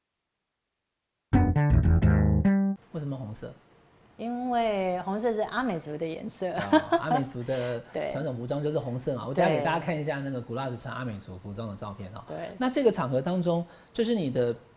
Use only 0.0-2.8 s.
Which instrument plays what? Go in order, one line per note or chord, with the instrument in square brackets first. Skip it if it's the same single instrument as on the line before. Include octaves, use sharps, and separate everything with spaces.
[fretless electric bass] E1 F#2 B3 D4
D3
A#1 E2
F1 E2
D#2 G#2
G3